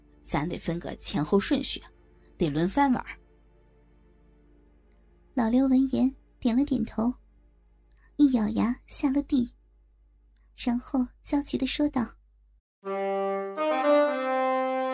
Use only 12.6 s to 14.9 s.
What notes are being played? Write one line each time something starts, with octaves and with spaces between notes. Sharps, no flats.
G3
D#4
C4
D4
C4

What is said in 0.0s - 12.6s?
咱得分个前后顺序，得轮番玩。”老刘闻言点了点头，一咬牙下了地，然后焦急的说道